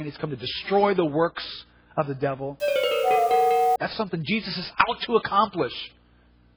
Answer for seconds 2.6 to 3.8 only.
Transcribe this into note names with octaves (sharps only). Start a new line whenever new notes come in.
D5
C#5
C5
B4
A#4
F#5
A4
F5
A#4 F#5
A#4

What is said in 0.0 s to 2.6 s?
He's come to destroy the works of the devil.